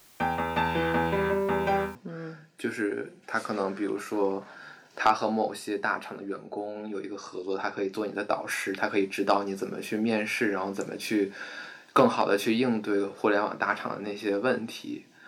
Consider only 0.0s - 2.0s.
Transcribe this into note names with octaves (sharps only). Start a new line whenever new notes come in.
E2 G5
E2
E2 A5
E3
E2
G3
G3
E2
G3 G5